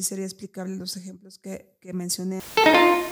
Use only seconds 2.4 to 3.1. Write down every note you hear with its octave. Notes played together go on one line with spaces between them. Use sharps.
A4
D#4
F4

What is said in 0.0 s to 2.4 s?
sería explicable los ejemplos que, mencioné